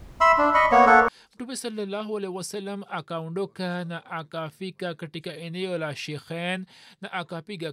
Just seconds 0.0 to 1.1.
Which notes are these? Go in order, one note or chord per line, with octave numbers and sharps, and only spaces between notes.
E5 B5 C6 E6
D4
D#5 B5 C#6
A#3 B3 C#5 C#6
A#3 A4 F#5 C#6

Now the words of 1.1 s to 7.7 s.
Mtume salallahu alehi wasallam akaondoka na akafika katika eneo la shekhen na akapiga